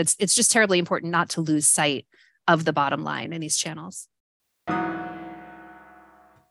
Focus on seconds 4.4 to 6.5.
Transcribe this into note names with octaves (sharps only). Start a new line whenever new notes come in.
C2 G#2 E3 F#3 D#6